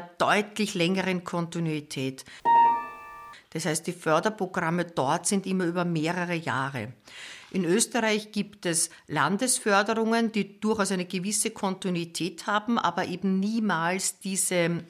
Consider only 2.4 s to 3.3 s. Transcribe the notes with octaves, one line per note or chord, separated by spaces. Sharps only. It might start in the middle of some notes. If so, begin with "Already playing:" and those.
A#5
A5
D6